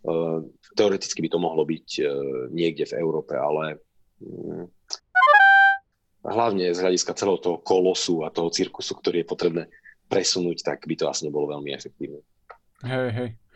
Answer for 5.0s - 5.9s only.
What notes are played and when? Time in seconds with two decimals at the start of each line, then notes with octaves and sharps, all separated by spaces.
5.16 F#5
5.22 C6
5.28 D5
5.34 G#5
5.40 G5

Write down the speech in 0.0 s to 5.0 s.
Uh, teoreticky by to mohlo byť uh, niekde v Európe, ale um,